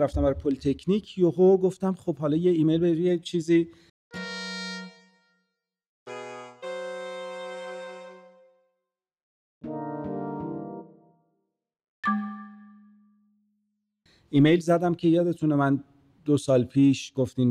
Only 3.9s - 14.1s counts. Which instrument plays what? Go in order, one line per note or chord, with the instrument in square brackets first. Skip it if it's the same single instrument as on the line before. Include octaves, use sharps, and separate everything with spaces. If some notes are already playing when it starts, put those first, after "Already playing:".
[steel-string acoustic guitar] F#3 B4 E5 [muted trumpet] A#4
[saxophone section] B2 G#4
F#3 C5
[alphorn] D3 [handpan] A#3 D#4
[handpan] G3 A#3
E3
[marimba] G#3 D6 A6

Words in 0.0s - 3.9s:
رفتم برای پلیتکنیک یوهو گفتم خب حالا یه ایمیل به یه چیزی